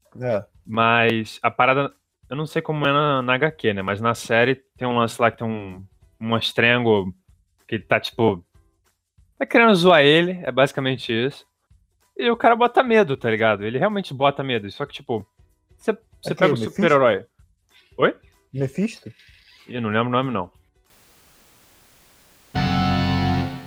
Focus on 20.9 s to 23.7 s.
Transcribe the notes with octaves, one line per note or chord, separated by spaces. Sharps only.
F#1 F2 C3 A4 F#5